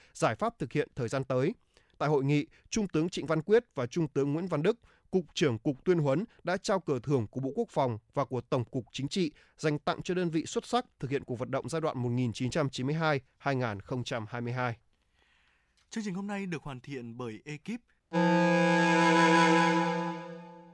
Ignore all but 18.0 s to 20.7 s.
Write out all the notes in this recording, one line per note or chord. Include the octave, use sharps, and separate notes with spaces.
E3 F3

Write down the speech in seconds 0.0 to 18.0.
giải pháp thực hiện thời gian tới. Tại hội nghị, Trung tướng Trịnh Văn Quyết và Trung tướng Nguyễn Văn Đức, Cục trưởng Cục Tuyên huấn đã trao cờ thưởng của Bộ Quốc phòng và của Tổng cục Chính trị dành tặng cho đơn vị xuất sắc thực hiện cuộc vận động giai đoạn 1992-2022. Chương trình hôm nay được hoàn thiện bởi ekip